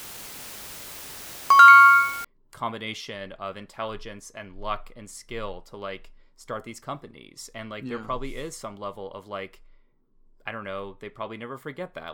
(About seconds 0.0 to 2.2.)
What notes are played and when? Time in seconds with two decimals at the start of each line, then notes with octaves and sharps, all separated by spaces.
1.50 C#6
1.59 F6
1.68 C#7